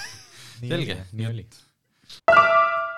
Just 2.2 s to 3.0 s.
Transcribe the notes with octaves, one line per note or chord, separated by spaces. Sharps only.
E5 D6 F6